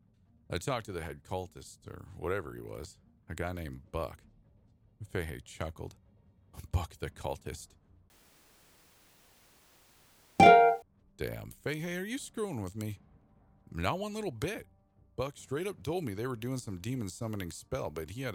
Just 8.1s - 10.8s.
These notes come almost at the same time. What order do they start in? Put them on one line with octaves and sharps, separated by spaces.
G5 F5 A#4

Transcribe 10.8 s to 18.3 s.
Damn, Fahey, are you screwing with me? Not one little bit. Buck straight up told me they were doing some demon summoning spell, but he had